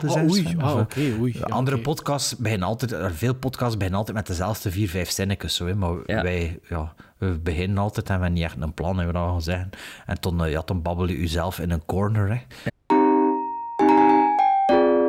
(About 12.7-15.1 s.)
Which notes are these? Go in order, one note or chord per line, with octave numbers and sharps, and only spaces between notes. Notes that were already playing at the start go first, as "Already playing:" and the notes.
C4 D#4 G4 A#5
C4 D#4 G4 G#5
A#5
G#5
G#5
G5
C4 F4 G#4 D5